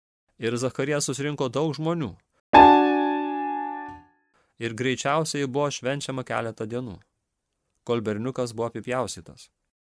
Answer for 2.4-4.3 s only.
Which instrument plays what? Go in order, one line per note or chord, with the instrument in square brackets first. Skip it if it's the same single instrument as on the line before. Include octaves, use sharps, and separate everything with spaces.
[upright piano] D4 F#4 G#5 A5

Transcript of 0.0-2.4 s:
ir Zacharija susirinko daug žmonių